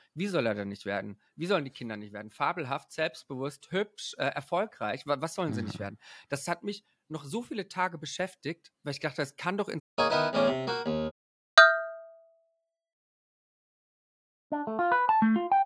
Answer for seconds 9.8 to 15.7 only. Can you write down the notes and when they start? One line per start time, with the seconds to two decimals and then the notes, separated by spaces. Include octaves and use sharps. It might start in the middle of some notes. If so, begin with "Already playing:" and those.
9.98 A#3 D#4 G#4 C#5
10.10 D#3 B3 D#4 E4 B4
10.33 E2 A2 C4 C#4 D5
10.48 C3
10.67 A#3 F#4
10.86 D#2
11.58 E5 D#6 F6 G6
14.52 D4
14.67 A3
14.79 F4
14.92 B4
15.09 A5
15.22 A3
15.36 F4
15.52 G5